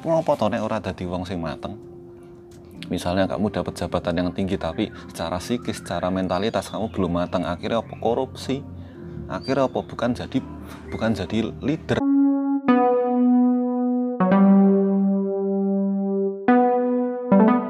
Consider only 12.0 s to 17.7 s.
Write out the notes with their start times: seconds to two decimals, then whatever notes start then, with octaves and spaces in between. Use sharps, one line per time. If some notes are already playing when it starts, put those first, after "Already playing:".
Already playing: C#4
12.68 B3
14.20 F#3
14.31 G3
16.48 B3
17.32 G3
17.40 A3
17.48 B3